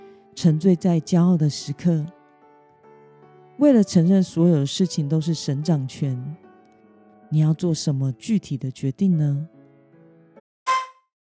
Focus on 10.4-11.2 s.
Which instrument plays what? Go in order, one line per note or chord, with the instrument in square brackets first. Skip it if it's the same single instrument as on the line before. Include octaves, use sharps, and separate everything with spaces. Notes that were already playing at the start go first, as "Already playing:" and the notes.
[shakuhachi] C6